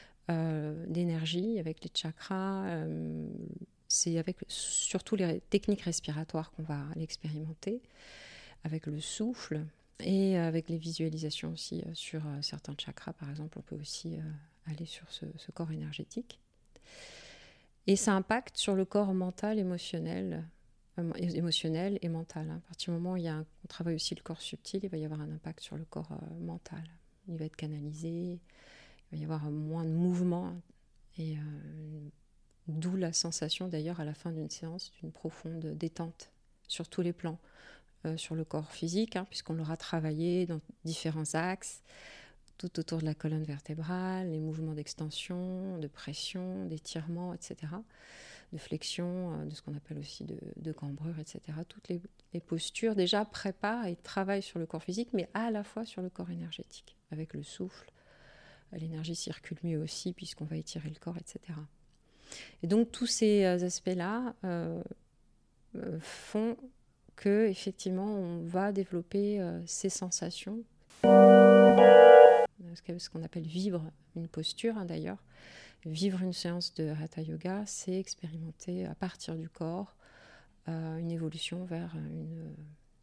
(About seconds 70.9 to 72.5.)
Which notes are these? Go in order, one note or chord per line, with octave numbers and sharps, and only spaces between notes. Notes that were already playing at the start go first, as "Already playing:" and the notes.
G3 B3 A#4 D5 F#5
A#4 B4 D5 F5 F#5 G#5